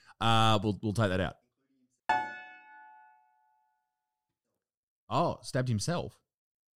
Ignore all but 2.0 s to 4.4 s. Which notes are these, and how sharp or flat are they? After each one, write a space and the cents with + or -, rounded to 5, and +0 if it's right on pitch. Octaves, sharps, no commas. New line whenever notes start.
F#5 -10 A5 -35